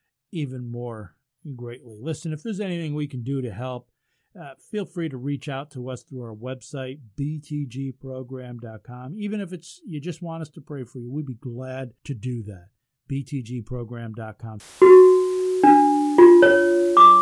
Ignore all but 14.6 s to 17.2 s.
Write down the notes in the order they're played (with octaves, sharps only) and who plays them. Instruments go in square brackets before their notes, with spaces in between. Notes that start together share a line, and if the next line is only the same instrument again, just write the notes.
[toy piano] F#4
D4
F4
C#5
D6